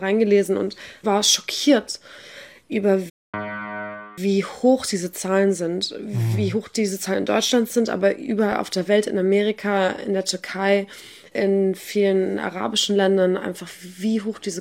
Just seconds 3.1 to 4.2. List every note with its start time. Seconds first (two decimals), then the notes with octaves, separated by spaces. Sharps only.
3.34 G#2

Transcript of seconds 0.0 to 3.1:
reingelesen und war schockiert über